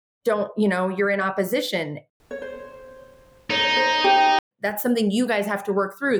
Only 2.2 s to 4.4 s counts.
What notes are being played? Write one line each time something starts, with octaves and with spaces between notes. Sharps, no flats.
C#5
C5
D#4 C#5
C5
C#5
C5
G4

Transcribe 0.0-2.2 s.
don't, you know, you're in opposition.